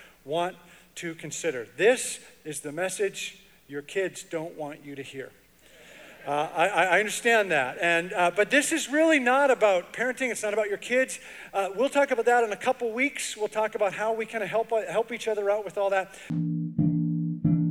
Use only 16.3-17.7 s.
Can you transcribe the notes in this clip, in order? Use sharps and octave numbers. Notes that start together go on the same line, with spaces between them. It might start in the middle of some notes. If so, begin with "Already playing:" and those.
Already playing: E3 A#3 D4
E3 A#3 D4
E3 A#3 D4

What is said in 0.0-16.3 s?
want to consider. This is the message your kids don't want you to hear. Uh, I, I, understand that. And, uh, but this is really not about parenting. It's not about your kids. Uh, we'll talk about that in a couple weeks. We'll talk about how we kind of help, help each other out with all that.